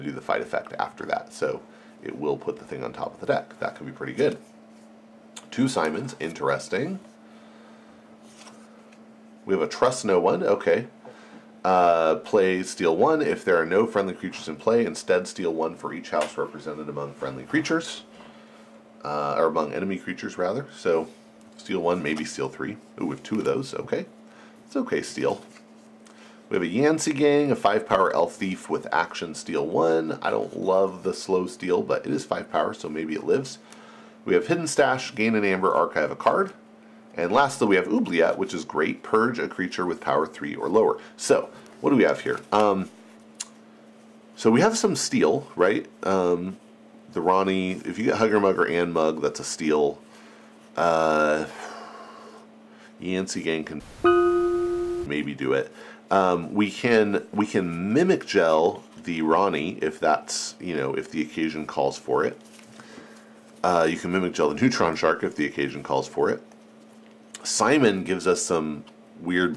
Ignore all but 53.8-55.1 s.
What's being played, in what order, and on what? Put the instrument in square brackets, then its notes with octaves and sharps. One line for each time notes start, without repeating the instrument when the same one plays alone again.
[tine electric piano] F4 D#6 F#6